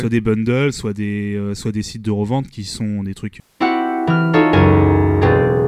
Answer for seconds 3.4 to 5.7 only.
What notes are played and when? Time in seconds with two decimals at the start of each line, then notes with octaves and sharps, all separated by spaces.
3.60 C4 E4 F#4 G4 F#5
4.07 E3 F6
4.33 D#4 F4 F#4 A4 C#5
4.53 C#2 F#2 A#4 G#5
5.21 E1 B2 C4 G4 G#4 A6